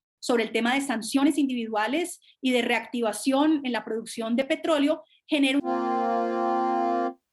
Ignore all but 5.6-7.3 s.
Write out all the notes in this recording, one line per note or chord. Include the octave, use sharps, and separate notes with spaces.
A#3 C4 F4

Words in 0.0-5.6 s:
sobre el tema de sanciones individuales y de reactivación en la producción de petróleo, generó